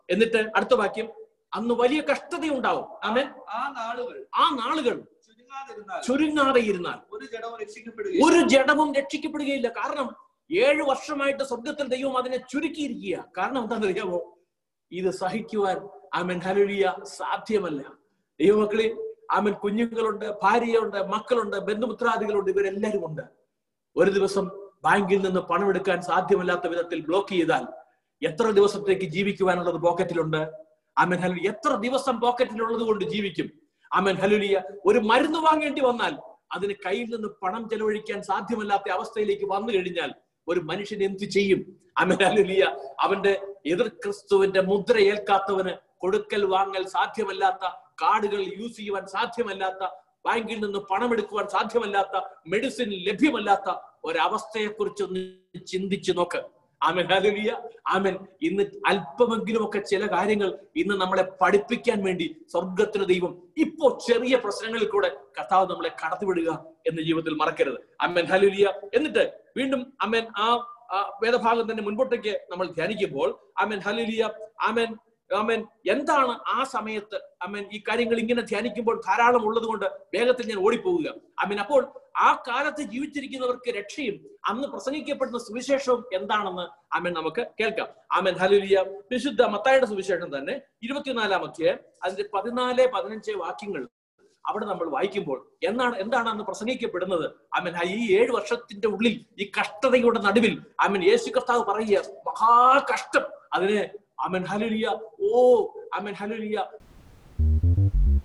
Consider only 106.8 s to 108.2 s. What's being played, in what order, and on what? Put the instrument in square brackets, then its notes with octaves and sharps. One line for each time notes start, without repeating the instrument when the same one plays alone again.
[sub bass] D#2
F2
G2
F#1
C#2